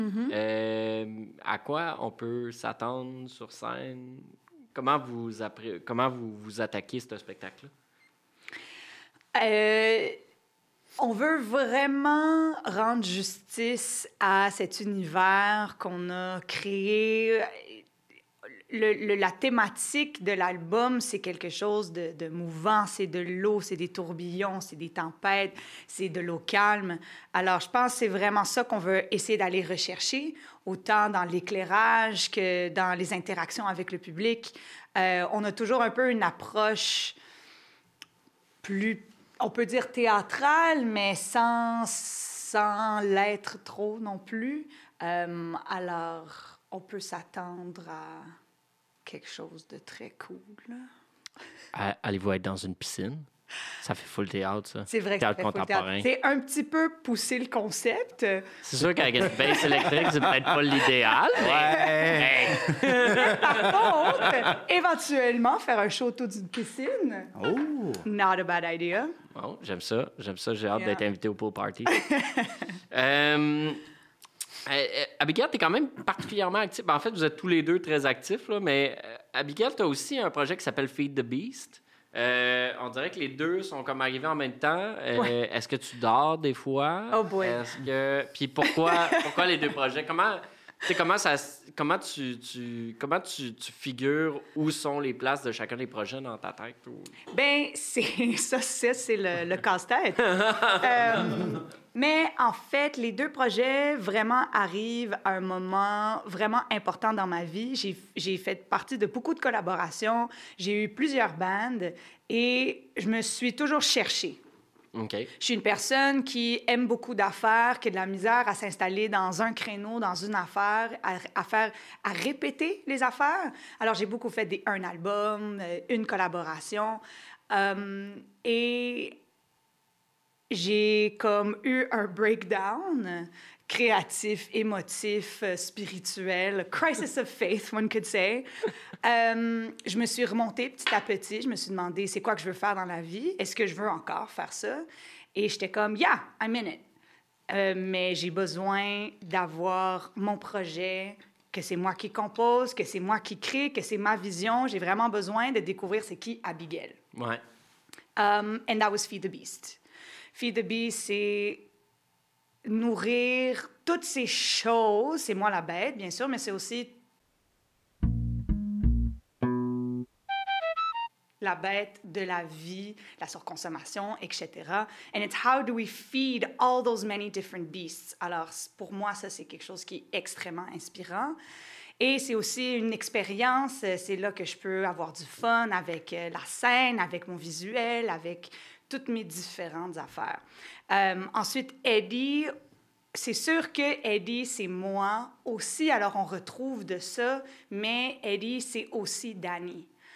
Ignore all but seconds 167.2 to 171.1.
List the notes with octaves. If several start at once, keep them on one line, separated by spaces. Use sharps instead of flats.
A#1
G#3
A#1
B2
G5
G5
E5
E6
A#5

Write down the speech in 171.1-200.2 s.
la bête de la vie, la surconsommation, etc. And it's how do we feed all those many different beasts? Alors, pour moi, ça, c'est quelque chose qui est extrêmement inspirant. Et c'est aussi une expérience. euh, C'est là que je peux avoir du fun avec euh, la scène, avec mon visuel, avec toutes mes différentes affaires. Euh, ensuite, Eddie, c'est sûr que Eddie, c'est moi aussi. Alors, on retrouve de ça, mais Eddie, c'est aussi Danny.